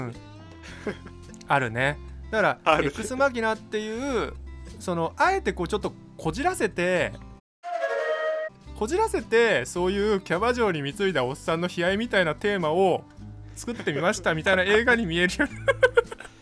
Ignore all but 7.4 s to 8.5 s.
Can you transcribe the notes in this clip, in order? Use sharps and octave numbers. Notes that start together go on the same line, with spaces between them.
F5
E5
C#5
A#4
D#5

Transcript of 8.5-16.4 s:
こじらせてそういうキャバ嬢に貢いだおっさんの悲哀みたいなテーマを作ってみましたみたいな映画に見えるよ